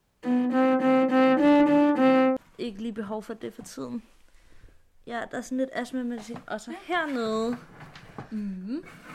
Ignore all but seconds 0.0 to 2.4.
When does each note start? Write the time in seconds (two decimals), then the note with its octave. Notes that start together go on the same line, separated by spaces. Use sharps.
0.24 B3
0.53 C4
0.83 C4
1.12 C4
1.40 D4
1.69 D4
1.98 C4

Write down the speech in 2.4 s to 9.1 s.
ikke lige behov for det for tiden. Ja, der er sådan lidt astma-medicin. Og så hernede, Mm-hmm.